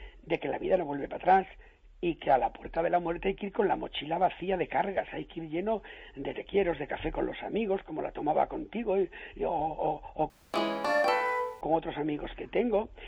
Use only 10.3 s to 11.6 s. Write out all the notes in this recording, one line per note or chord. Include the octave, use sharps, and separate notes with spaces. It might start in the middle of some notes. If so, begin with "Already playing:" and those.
E3 G#3 C#4
D4 D5 F5 C#6
A4 B4 G5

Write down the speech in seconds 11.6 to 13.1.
con otros amigos que tengo,